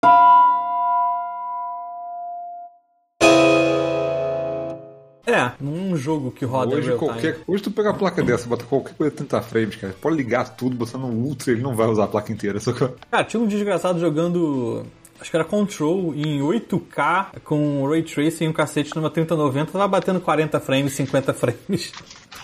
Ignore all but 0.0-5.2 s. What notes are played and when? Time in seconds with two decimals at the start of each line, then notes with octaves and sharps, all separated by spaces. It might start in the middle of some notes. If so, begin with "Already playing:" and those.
0.03 F5 B5
3.21 E2 C#3 C4 E4 G#5 D#6